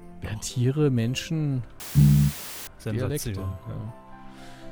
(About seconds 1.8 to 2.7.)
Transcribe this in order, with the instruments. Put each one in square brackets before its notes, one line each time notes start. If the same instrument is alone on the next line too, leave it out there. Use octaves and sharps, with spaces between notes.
[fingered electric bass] D2 D3 G#3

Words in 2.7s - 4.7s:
Dialekte. Sensation. Ja.